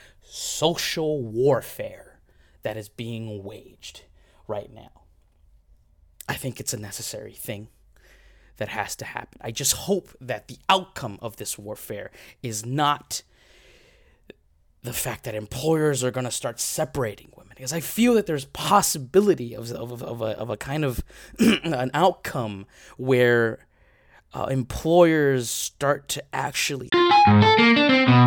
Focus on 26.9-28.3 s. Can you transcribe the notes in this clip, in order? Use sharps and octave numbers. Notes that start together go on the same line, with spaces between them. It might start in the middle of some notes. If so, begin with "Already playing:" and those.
F4
G#5
G#2
A4
A#3
D4
C4
B2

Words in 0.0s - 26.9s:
social warfare that is being waged right now. I think it's a necessary thing that has to happen. I just hope that the outcome of this warfare is not the fact that employers are going to start separating women because I feel that there's possibility of, of, of, a, of a kind of an outcome where uh, employers start to actually